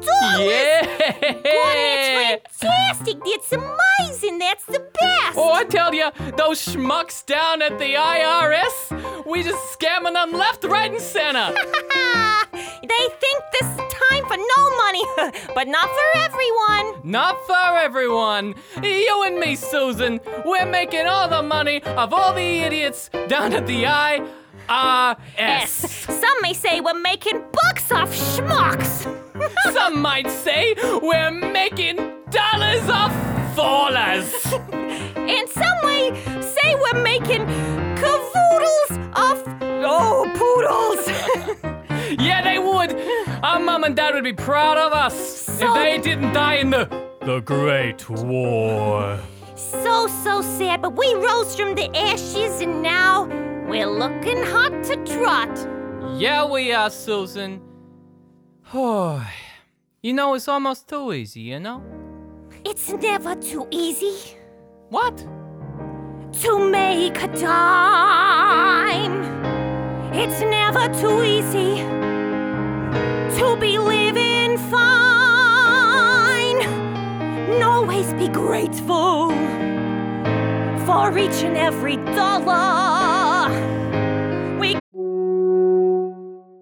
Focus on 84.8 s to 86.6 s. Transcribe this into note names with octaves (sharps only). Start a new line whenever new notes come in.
F#3 F#4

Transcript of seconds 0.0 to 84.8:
dollars. Yeah. Boy, that's fantastic. It's amazing. That's the best. Oh, I tell you, those schmucks down at the IRS, we just scamming them left, right, and center. they think this is time for no money, but not for everyone. Not for everyone. You and me, Susan, we're making all the money of all the idiots down at the IRS. Yes. Some may say we're making bucks off schmucks. Some might say we're making dollars off fallers. and some may say we're making cavoodles off oh poodles. yeah, they would. Our mom and dad would be proud of us So- if they didn't die in the the Great War. so so sad, but we rose from the ashes and now we're looking hot to trot. Yeah, we are, Susan. Oh, you know, it's almost too easy, you know? It's never too easy What? to make a dime. It's never too easy to be living fine. And always be grateful for each and every dollar. We